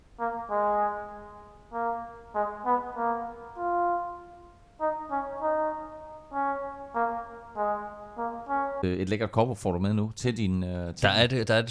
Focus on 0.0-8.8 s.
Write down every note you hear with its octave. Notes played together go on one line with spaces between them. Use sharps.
A#3
G#3
A#3
G#3
B3
A#3
F4
D#4
C#4
D#4
C#4
A#3
G#3
A#3
C#4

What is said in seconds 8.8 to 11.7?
øh, et lækkert cover får du med nu til din... Øh, til Der er, det, der er et